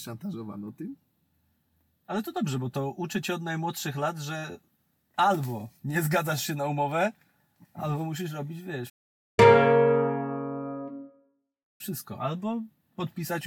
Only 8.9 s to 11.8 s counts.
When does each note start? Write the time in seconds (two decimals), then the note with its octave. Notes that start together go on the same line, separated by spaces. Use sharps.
9.39 C#3 A#3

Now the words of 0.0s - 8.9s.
szantażowano tym? Ale to dobrze, bo to uczy cię od najmłodszych lat, że albo nie zgadzasz się na umowę, albo musisz robić, wiesz,